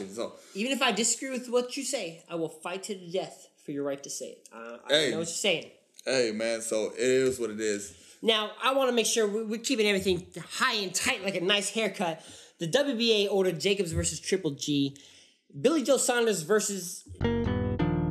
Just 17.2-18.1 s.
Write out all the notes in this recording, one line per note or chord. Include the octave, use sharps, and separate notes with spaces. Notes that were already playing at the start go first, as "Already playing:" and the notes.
F#1 A#3
D#1 G2 B3
D#1 D#3 F3 D4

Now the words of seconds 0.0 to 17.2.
it. So Even if I disagree with what you say, I will fight to the death for your right to say it. Uh, I Hey. know what you're saying. hey man, so it is what it is. Now, I want to make sure we- we're keeping everything high and tight like a nice haircut. The WBA ordered Jacobs versus Triple G. Billy Joe Saunders versus